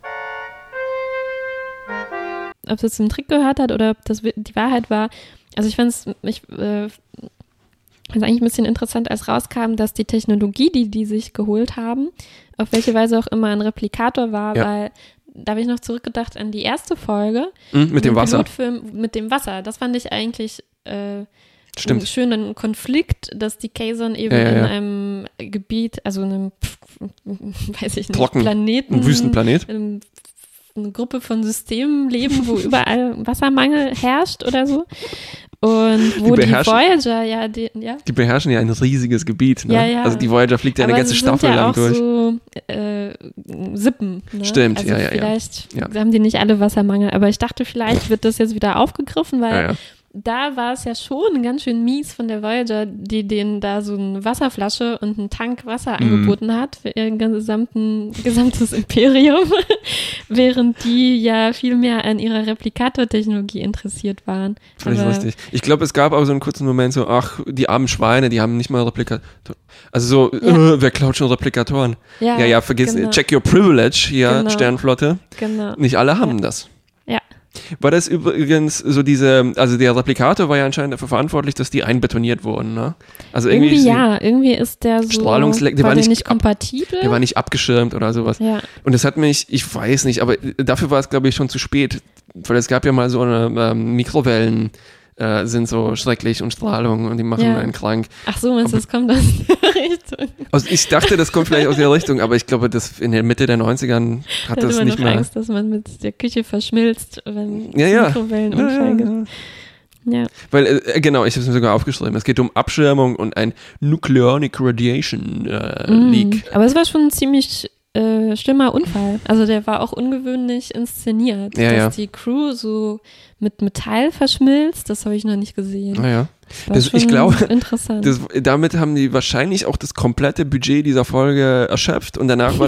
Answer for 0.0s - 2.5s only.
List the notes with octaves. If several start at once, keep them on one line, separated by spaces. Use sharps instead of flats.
A4 C#5 D5 F5 F#5 A#5
C5
G#2 G#3 A#4
F4 G4